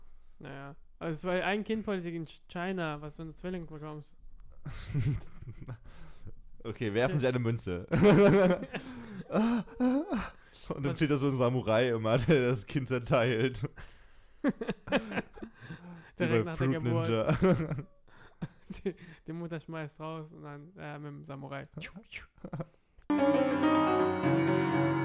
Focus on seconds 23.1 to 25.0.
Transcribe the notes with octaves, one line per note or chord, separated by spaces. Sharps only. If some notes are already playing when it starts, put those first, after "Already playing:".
Already playing: G2 D4
C#4
D#3
C4
G2 C4
D#4
D#3 D#4
F#4
F#2
C#3 E3
F#2
C#3 E3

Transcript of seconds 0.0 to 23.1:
Naja. Also es war ein Kindpolitik in China, was wenn du Zwillinge bekommst. Okay, werfen Sie eine Münze. Und dann steht da so ein Samurai immer, der das Kind zerteilt. Direkt nach der Geburt. Ninja. Die, Mutter schmeißt raus und dann äh, mit dem Samurai.